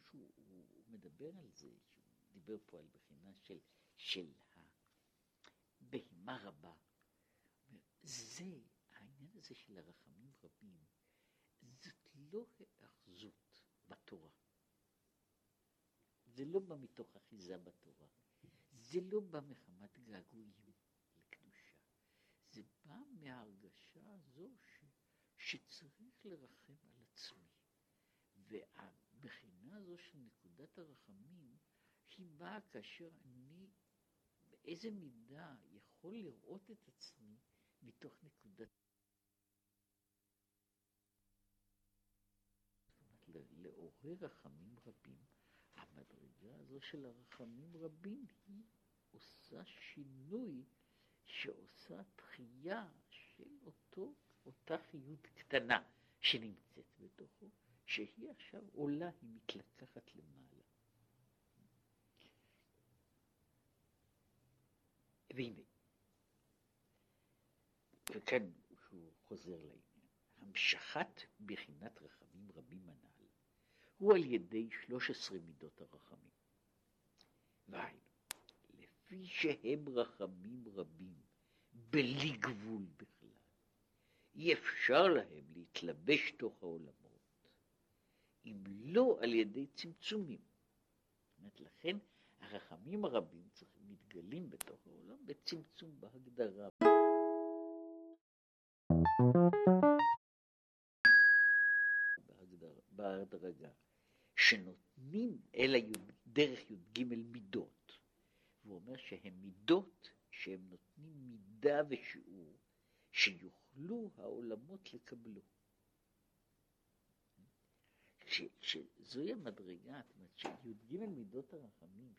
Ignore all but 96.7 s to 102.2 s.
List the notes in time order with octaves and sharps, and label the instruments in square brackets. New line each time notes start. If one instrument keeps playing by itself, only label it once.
[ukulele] E4 G#4
[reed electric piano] E2
A5
B2
F3
G#4
F#3
D4
A#5
[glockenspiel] G#6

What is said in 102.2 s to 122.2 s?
בהגדרה, בהדרגה, שנותנים אל היוד, דרך י"ג מידות. והוא אומר שהן מידות שהם נותנים מידה ושיעור שיוכלו העולמות לקבלו. שזוהי המדרגה, זאת אומרת שי"ג מידות הרחמים